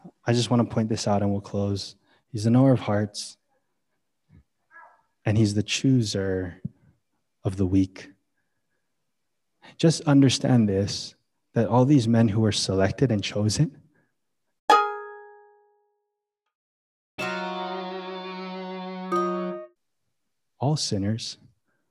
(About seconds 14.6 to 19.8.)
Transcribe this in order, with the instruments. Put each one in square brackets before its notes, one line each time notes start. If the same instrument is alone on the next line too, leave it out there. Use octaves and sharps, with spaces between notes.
[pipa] G#4 A#4 G#5
[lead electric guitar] F#3 [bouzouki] D#4 F4 F#4 [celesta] E7
[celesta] F4 D#6 G6 [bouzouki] C#5 D#5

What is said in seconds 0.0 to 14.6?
I just want to point this out, and we'll close. He's the knower of hearts, and he's the chooser of the weak. Just understand this that all these men who were selected and chosen,